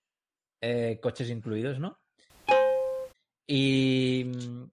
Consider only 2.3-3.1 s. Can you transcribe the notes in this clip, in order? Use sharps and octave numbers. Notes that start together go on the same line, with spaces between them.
C5 G#5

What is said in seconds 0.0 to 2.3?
eh, coches incluidos, ¿no?